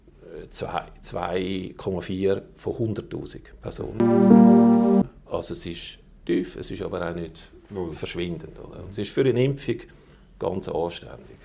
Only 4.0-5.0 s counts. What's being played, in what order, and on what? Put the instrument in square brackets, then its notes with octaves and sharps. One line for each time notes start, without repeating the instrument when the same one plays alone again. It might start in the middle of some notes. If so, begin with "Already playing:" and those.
Already playing: [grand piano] A#2 [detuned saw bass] G3
[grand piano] A#3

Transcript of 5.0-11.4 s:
Mhm. Also es ist tief, es ist aber auch nicht Null. verschwindend. Es ist für eine Impfung ganz anständig.